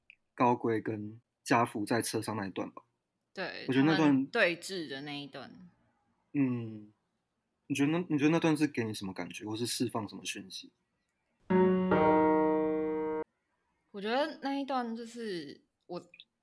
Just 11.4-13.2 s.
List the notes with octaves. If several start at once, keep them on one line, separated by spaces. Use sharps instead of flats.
F#3
D#3